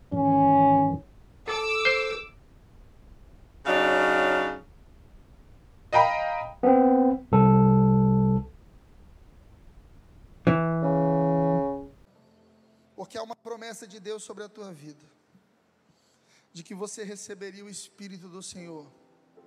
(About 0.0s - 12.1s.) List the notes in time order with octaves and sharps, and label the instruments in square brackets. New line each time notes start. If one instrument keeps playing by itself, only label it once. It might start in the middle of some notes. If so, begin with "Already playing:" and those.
[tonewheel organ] G#2 D#3 E3 [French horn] C#4
[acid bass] A4 [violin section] D6 E6
[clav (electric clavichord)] C5
[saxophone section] C#3 F#3 D4 D#4 F5
[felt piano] D#5 F5 G5 A#5 B5
[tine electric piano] B3 C4
C2 A4
[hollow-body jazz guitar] E3
[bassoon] C#3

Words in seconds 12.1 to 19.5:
Porque há uma promessa de Deus sobre a tua vida, de que você receberia o Espírito do Senhor